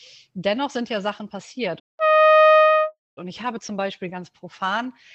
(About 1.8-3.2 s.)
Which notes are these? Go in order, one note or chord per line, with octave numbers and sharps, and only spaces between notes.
D#5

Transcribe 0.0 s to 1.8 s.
Dennoch sind ja Sachen passiert.